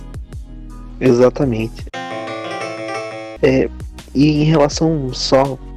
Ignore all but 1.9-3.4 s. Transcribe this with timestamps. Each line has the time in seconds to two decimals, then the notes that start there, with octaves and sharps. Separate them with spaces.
1.94 F3 C4
2.11 A2
2.27 A2 D4
2.45 F3
2.51 G4
2.61 A2 A4
2.78 A2
2.88 G4
2.94 A2 A4
3.11 A2